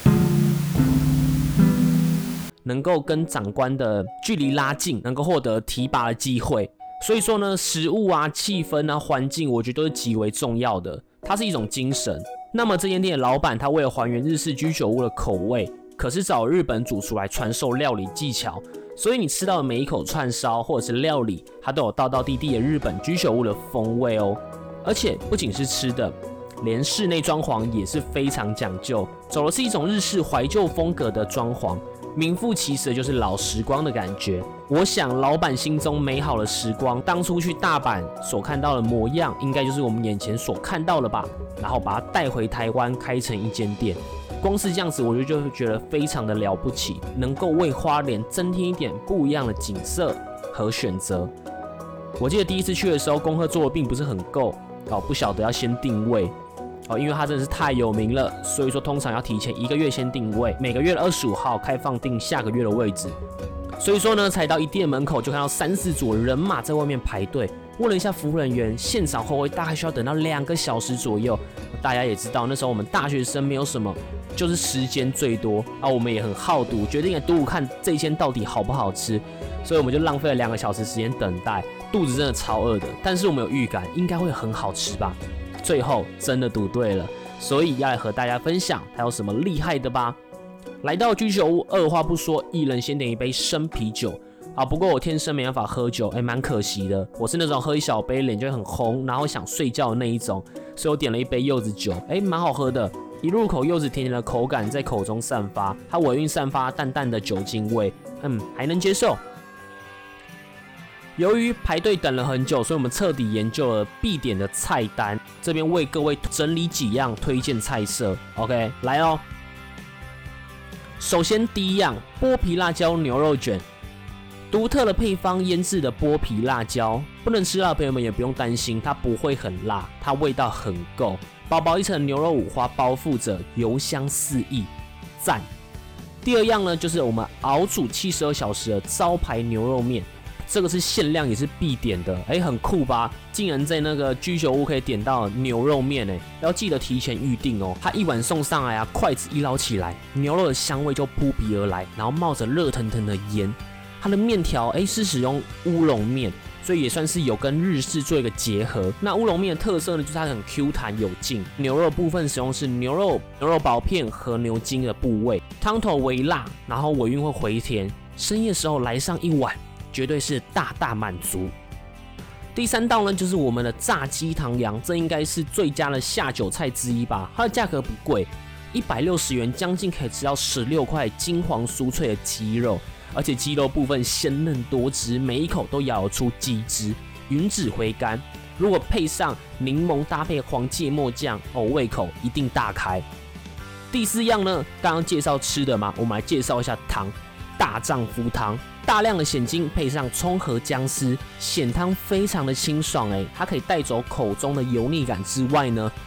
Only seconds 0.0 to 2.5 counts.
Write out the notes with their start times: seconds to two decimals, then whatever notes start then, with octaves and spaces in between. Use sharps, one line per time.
0.06 D3 F3 G#3
0.75 D1 A1 D3 C4
1.57 E3 G3 B3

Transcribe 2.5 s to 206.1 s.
能够跟长官的距离拉近，能够获得提拔的机会。所以说呢，食物啊、气氛啊、环境，我觉得都是极为重要的。它是一种精神。那么这间店的老板，他为了还原日式居酒屋的口味，可是找日本主厨来传授料理技巧。所以你吃到的每一口串烧或者是料理，它都有道道地地的日本居酒屋的风味哦。而且不仅是吃的，连室内装潢也是非常讲究，走的是一种日式怀旧风格的装潢。名副其实的就是老时光的感觉。我想老板心中美好的时光，当初去大阪所看到的模样，应该就是我们眼前所看到的吧。然后把它带回台湾，开成一间店。光是这样子，我就就觉得非常的了不起，能够为花莲增添一点不一样的景色和选择。我记得第一次去的时候，功课做的并不是很够，哦，不晓得要先定位。哦，因为它真的是太有名了，所以说通常要提前一个月先定位，每个月的二十五号开放订下个月的位置。所以说呢，才到一店门口就看到三四组人马在外面排队。问了一下服务人员，现场后位大概需要等到两个小时左右。大家也知道，那时候我们大学生没有什么，就是时间最多啊。我们也很好赌，决定也赌赌看这一间到底好不好吃。所以我们就浪费了两个小时时间等待，肚子真的超饿的。但是我们有预感，应该会很好吃吧。最后真的赌对了，所以要来和大家分享它有什么厉害的吧。来到居酒屋，二话不说，一人先点一杯生啤酒啊。不过我天生没办法喝酒，哎，蛮可惜的。我是那种喝一小杯脸就会很红，然后想睡觉的那一种，所以我点了一杯柚子酒，哎，蛮好喝的。一入口，柚子甜甜的口感在口中散发，它尾韵散发淡淡的酒精味，嗯，还能接受。由于排队等了很久，所以我们彻底研究了必点的菜单。这边为各位整理几样推荐菜色。OK，来哦。首先第一样，剥皮辣椒牛肉卷，独特的配方腌制的剥皮辣椒，不能吃辣的朋友们也不用担心，它不会很辣，它味道很够。薄薄一层牛肉五花包覆着，油香四溢，赞。第二样呢，就是我们熬煮七十二小时的招牌牛肉面。这个是限量，也是必点的，哎，很酷吧？竟然在那个居酒屋可以点到牛肉面，哎，要记得提前预定哦。它一碗送上来啊，筷子一捞起来，牛肉的香味就扑鼻而来，然后冒着热腾腾的烟。它的面条，哎，是使用乌龙面，所以也算是有跟日式做一个结合。那乌龙面的特色呢，就是它很 Q 弹有劲。牛肉部分使用是牛肉牛肉薄片和牛筋的部位，汤头微辣，然后尾韵会回甜。深夜时候来上一碗。绝对是大大满足。第三道呢，就是我们的炸鸡唐扬，这应该是最佳的下酒菜之一吧。它的价格不贵，一百六十元，将近可以吃到十六块金黄酥脆的鸡肉，而且鸡肉部分鲜嫩多汁，每一口都咬出鸡汁，吮指回甘。如果配上柠檬搭配黄芥末酱，哦，胃口一定大开。第四样呢，刚刚介绍吃的嘛，我们来介绍一下汤，大丈夫汤。大量的蚬精配上葱和姜丝，蚬汤非常的清爽诶，它可以带走口中的油腻感之外呢，